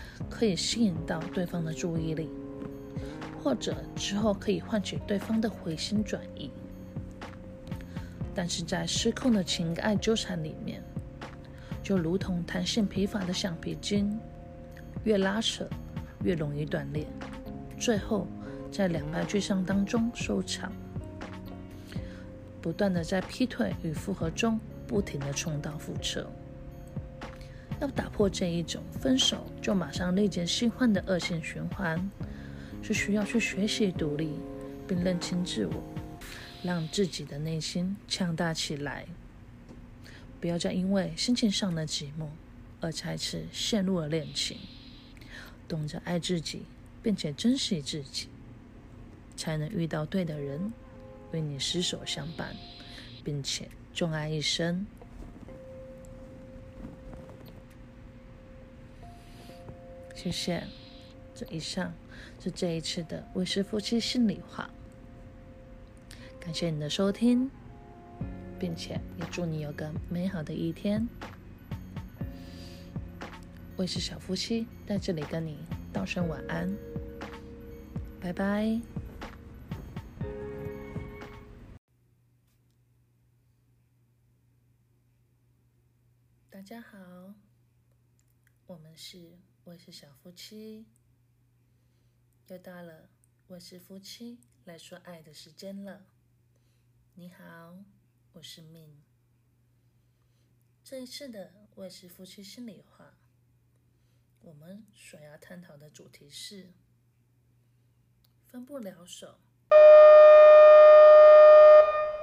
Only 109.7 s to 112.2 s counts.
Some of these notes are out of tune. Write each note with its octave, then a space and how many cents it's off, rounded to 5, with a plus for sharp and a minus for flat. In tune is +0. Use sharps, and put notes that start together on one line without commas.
D#5 -35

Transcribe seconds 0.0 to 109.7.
可以吸引到对方的注意力，或者之后可以换取对方的回心转意，但是在失控的情爱纠缠里面，就如同弹性疲乏的橡皮筋，越拉扯越容易断裂，最后在两败俱伤当中收场，不断的在劈腿与复合中不停的重蹈覆辙。要打破这一种分手就马上立即新欢的恶性循环，是需要去学习独立，并认清自我，让自己的内心强大起来。不要再因为心情上的寂寞而再次陷入了恋情，懂得爱自己，并且珍惜自己，才能遇到对的人，为你厮守相伴，并且钟爱一生。谢谢。这以上是这一次的卫士夫妻心里话。感谢你的收听，并且也祝你有个美好的一天。我是小夫妻在这里跟你道声晚安，拜拜。大家好，我们是。我是小夫妻，又到了我是夫妻来说爱的时间了。你好，我是 Min。这一次的我是夫妻心里话，我们所要探讨的主题是：分不了手，